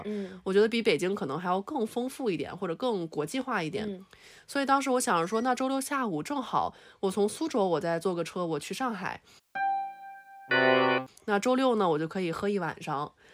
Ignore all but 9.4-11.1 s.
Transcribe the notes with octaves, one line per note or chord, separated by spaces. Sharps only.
G5
C3 F#4 B4 D5